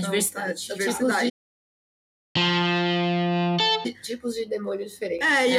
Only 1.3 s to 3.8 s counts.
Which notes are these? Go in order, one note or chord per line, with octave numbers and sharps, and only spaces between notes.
F3
A4